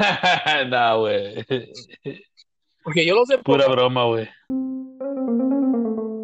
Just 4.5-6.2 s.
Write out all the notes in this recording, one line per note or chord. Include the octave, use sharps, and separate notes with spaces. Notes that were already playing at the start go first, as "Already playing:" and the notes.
Already playing: C4
C4
C#4
C4
A#3
C4
C#4
C4
A#3
A3
A3